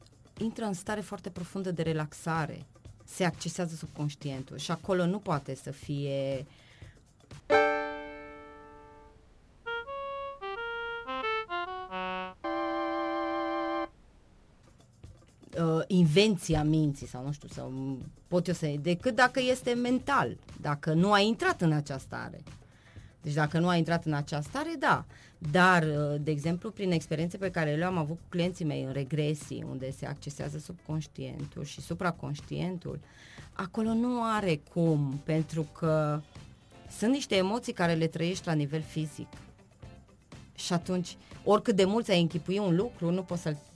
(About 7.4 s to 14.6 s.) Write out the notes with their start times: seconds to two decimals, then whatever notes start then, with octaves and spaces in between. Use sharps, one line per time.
7.50 D4 A4 G5
9.67 A#4
9.87 C#5
10.42 G4
10.56 A#4
11.07 C4
11.23 A4
11.50 F4
11.67 F#4
11.90 F#3
12.44 E4 D5 G5 C6